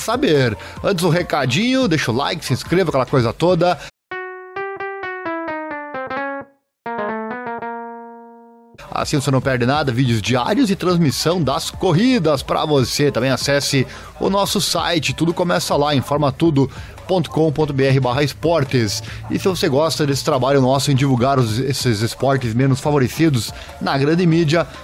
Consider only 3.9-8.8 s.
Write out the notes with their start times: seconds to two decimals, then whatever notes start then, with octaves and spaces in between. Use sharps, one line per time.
4.11 F#4
4.56 G4
4.80 G4
5.03 F#4
5.26 E4
5.48 D#4
5.71 D4
5.94 C4
6.10 C4
6.17 C#4
6.86 A#3
6.98 G#3
7.09 A3
7.31 B3
7.46 A#3
7.62 A#3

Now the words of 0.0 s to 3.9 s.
saber. Antes o um recadinho, deixa o like, se inscreva, aquela coisa toda.